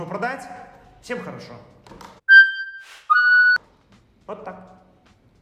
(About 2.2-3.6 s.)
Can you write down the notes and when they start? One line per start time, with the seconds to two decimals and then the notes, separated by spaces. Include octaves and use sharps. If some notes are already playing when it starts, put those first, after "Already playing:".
2.29 G6
3.10 D#6
3.14 F#6